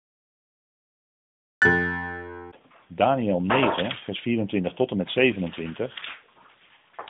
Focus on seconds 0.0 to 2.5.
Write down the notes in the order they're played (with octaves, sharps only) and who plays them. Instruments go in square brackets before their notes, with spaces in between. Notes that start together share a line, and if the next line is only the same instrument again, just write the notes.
[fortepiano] F2 F#6 [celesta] A6